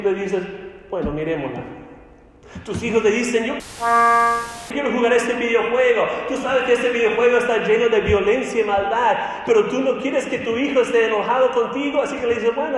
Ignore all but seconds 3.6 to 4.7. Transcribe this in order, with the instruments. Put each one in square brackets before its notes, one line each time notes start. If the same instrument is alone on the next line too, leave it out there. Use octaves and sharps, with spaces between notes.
[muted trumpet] A#3